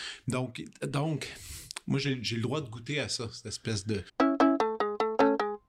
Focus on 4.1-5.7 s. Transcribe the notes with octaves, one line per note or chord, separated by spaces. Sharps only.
C#4 E4
C#4 E4
A3
G#3
A3
A3 C#4
G#3